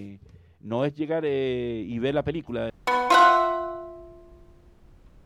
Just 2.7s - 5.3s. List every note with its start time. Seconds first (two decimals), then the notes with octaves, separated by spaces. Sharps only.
2.87 B3
3.10 F4 E5 F#5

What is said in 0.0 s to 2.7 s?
no es llegar y ver la película.